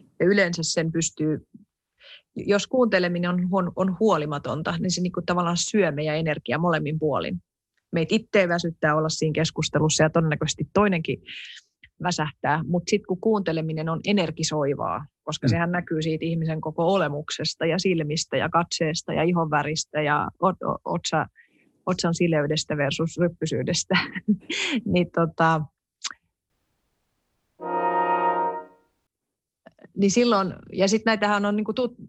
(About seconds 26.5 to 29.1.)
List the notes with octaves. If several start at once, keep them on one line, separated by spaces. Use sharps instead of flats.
F#2 F3 D#4 A#4